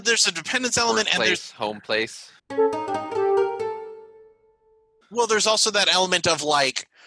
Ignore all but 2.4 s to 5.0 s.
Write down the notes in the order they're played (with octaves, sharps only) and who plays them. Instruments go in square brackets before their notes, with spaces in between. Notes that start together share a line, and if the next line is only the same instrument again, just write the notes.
[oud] C#4
[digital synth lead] A4
[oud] D#4
[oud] D4 [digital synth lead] G4
[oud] D#4
A#4
[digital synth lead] G4 [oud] A4
[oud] A#4
A4